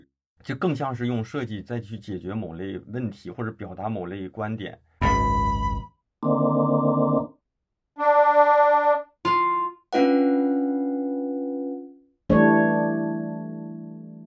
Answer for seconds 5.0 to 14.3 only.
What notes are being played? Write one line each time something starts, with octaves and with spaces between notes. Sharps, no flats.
G#1 C#2 F#2 B5
D3 D#3 A#3 C4 D4
D4
F4
C#4 D4 F4 B4 F#5
E3 G3 A3 D4 C#5